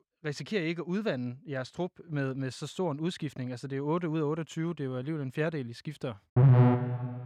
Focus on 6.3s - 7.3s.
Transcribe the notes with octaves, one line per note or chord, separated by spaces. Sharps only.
B2
C#3
B2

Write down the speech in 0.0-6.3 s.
Risikerer I ikke at udvande jeres trup med, med så stor en udskiftning? Altså det er 8 ud af 28, det er jo alligevel en fjerdedel, I skifter